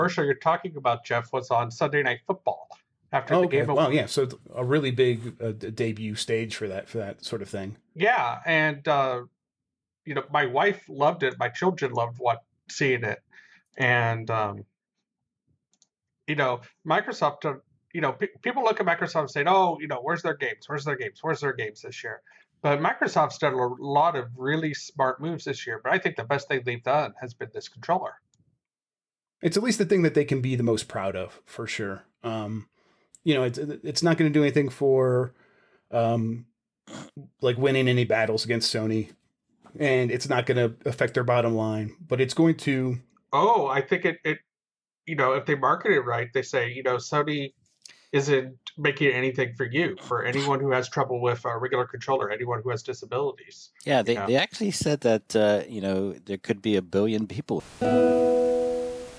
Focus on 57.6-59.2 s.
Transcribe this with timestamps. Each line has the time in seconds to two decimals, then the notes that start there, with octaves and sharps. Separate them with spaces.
57.81 B3 E4